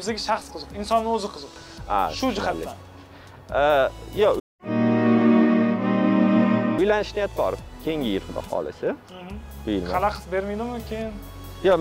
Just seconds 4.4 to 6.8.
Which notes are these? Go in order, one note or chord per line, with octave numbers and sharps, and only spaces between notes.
A#2 G3 A#3 D#4 F#4
A#2 G3 C4 D#4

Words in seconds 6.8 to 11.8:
uylanish niyat bor keyingi yil xudo xohlasa xalaqit bermaydimi keyin yo'q